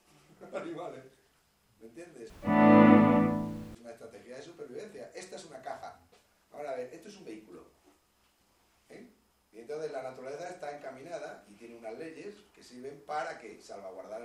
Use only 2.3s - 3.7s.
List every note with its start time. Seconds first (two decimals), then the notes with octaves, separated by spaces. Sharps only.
2.45 A2 E3 B3 D4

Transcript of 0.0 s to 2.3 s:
Animales. ¿Me entiendes?